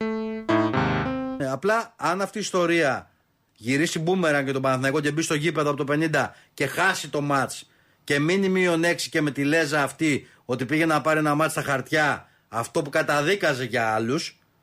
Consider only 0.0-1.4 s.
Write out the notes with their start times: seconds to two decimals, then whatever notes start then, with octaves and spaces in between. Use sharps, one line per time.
0.01 A3
0.49 A2 D#4 E4
0.73 D#2 G#2 C3
1.05 C4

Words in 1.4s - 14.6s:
Ναι, απλά αν αυτή η ιστορία γυρίσει μπούμεραν και τον Παναθηναϊκό και μπει στο γήπεδο από το 50 και χάσει το μάτς και μείνει μείον 6 και με τη λέζα αυτή ότι πήγε να πάρει ένα μάτς στα χαρτιά αυτό που καταδίκαζε για άλλους.